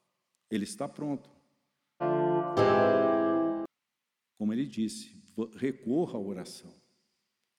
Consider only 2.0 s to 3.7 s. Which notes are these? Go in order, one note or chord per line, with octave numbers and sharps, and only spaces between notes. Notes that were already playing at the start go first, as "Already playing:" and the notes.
Already playing: D3 F3 A3 D4 F4
E3 G#3 C4 E4 G4